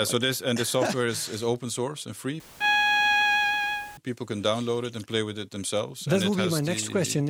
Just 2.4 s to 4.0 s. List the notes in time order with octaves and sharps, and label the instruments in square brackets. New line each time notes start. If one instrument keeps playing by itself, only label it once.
[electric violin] G#5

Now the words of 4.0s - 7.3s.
People can download it and play with it themselves. That and it will be has my the- next question.